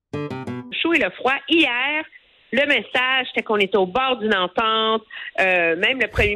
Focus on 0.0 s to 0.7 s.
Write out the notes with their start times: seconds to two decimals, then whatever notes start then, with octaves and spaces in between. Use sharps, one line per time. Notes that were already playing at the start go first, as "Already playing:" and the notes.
0.13 D3
0.30 C3
0.47 B2